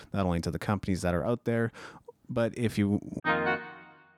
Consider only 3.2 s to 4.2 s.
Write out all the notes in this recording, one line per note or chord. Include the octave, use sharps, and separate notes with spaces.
F2 D#3 A#3 D#4 F4
F#4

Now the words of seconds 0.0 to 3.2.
not only to the companies that are out there but if you